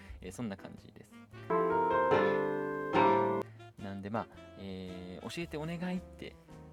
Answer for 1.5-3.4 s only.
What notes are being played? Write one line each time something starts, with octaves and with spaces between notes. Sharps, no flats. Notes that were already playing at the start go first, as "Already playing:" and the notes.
Already playing: F3 C4 E4 G4 A4
A#4
C5
D3 G3 D4 F4
A2 G3 A#3 D4 C5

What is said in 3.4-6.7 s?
なんで、まあ、え教えてお願いって